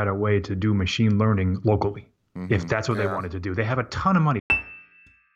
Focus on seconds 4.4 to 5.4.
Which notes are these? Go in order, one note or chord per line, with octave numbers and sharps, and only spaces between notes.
E7